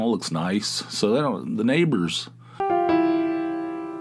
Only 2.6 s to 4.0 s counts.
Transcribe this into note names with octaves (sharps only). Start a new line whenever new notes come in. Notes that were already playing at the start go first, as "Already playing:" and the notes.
Already playing: G4
F4
E4